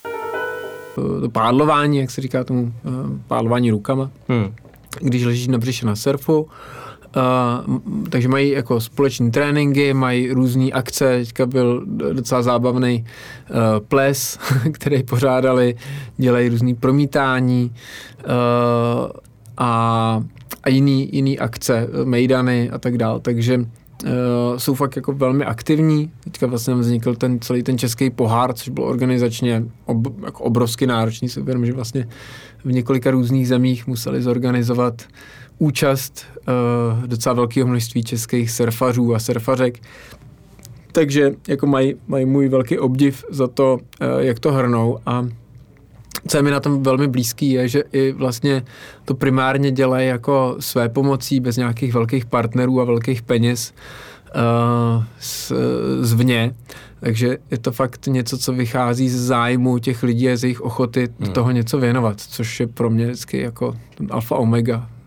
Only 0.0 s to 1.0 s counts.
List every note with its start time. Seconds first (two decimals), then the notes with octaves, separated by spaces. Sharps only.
0.05 A#4
0.13 A4
0.22 A#4
0.34 B4
0.64 B4